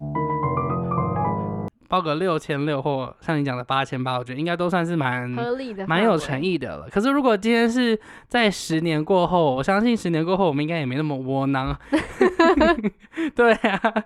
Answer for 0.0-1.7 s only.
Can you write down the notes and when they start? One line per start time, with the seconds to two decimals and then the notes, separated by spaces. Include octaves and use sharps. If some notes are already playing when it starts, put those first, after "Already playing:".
Already playing: D2
0.15 D#3 B5
0.29 B5
0.43 F1 C6
0.57 D6
0.70 F3 D#6
0.91 D6
0.97 G#1 C6
1.16 G#5
1.24 G#3 B5